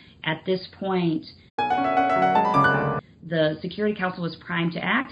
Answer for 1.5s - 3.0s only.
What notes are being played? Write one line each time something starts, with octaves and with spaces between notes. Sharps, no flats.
B1 G#5
F#5
C#4
E5
C#4 F#5
E5
F#3
F#5
G#3 A5
B5
C#3 D6
F#6
D2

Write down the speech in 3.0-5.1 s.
the Security Council was primed to act.